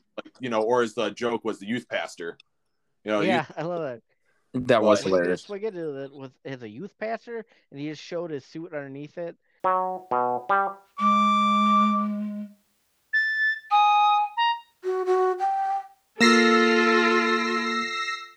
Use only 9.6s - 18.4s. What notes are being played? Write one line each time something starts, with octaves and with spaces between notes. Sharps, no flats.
F#3
B2
G3
G#3 D6
A6
G#5 D#6
A#5
F#4
F#4
G5
A#3 F4 A4 E6 A#6 C7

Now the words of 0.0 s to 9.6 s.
like, you know, or as the joke was the youth pastor. You know, yeah, I love that. That was Well, hilarious. Into it with as a youth pastor, and he just showed his suit underneath it,